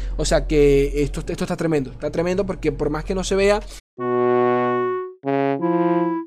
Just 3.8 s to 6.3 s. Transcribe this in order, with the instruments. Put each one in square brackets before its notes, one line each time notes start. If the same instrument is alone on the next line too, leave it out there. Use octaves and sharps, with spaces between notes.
[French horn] B2 [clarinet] F#4
[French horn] C#3
[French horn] F3 [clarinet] E4